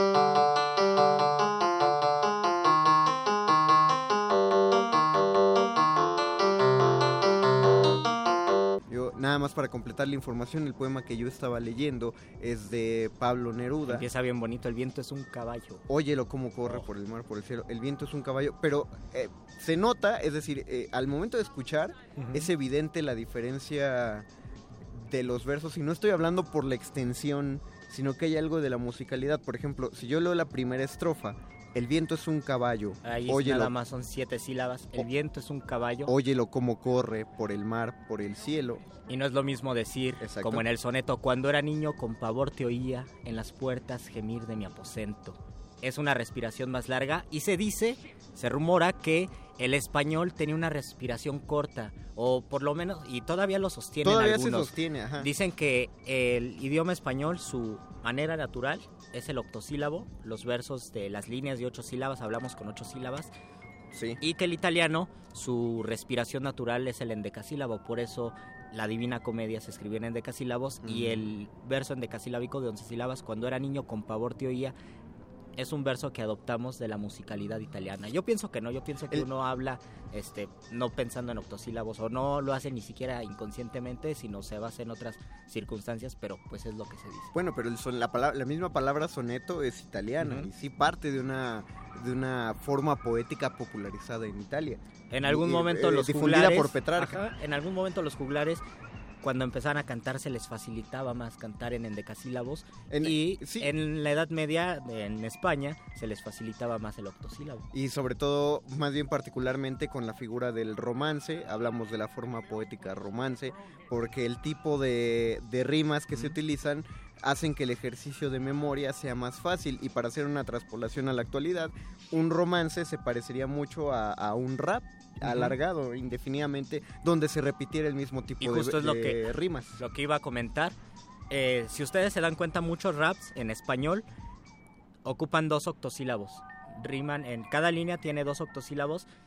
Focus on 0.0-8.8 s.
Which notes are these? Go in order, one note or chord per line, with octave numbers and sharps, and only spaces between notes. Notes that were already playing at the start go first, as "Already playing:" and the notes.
Already playing: G3
D3
D3
D4
G3
D3
D3
G#3
F3
D3
D3
G#3
F3
D#3
D#3
C4
G#3
D#3
D#3
C4
G#3
G2
G2
A#3
D#3
G2
G2
A#3
D#3
F2
D4
G3
C3
F2
D4
G3
C3
G2
D#4
A#3
F3
G2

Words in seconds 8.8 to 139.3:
Yo nada más para completar la información, el poema que yo estaba leyendo es de Pablo Neruda. Empieza bien bonito, el viento es un caballo. Óyelo cómo corre oh. por el mar, por el cielo. El viento es un caballo, pero eh, se nota, es decir, eh, al momento de escuchar uh -huh. es evidente la diferencia de los versos y no estoy hablando por la extensión, sino que hay algo de la musicalidad. Por ejemplo, si yo leo la primera estrofa, el viento es un caballo. Ahí óyelo, nada más son siete sílabas. El viento es un caballo. Óyelo como corre por el mar, por el cielo. Y no es lo mismo decir, Exacto. como en el soneto, cuando era niño con pavor te oía en las puertas gemir de mi aposento. Es una respiración más larga y se dice, se rumora que el español tenía una respiración corta o por lo menos y todavía lo sostienen todavía algunos. se sostiene, ajá. Dicen que el idioma español su manera natural es el octosílabo, los versos de las líneas de ocho sílabas hablamos con ocho sílabas. Sí. Y que el italiano su respiración natural es el endecasílabo, por eso la Divina Comedia se escribió en endecasílabos mm. y el verso endecasílabico de once sílabas cuando era niño con pavor te oía es un verso que adoptamos de la musicalidad italiana. Yo pienso que no, yo pienso que El- uno habla este no pensando en octosílabos o no lo hace ni siquiera inconscientemente, sino se basa en otras circunstancias, pero pues es lo que se dice. Bueno, pero el son- la, palabra, la misma palabra soneto es italiana y sí parte de una, de una forma poética popularizada en Italia. En algún Y, momento eh, los difundida juglares, por Petrarca. Ajá, en algún momento los juglares cuando empezaban a cantar se les facilitaba más cantar en endecasílabos y en la Edad Media en España se les facilitaba más el octosílabo. Y sobre todo, más bien particularmente con la figura del romance, hablamos de la forma poética romance, porque el tipo de, rimas que se utilizan hacen que el ejercicio de memoria sea más fácil. Y para hacer una traspolación a la actualidad, un romance se parecería mucho a, un rap alargado indefinidamente donde se repitiera el mismo tipo y justo de, es lo que, rimas. Lo que iba a comentar, eh, si ustedes se dan cuenta, muchos raps en español ocupan dos octosílabos. Riman en cada línea tiene dos octosílabos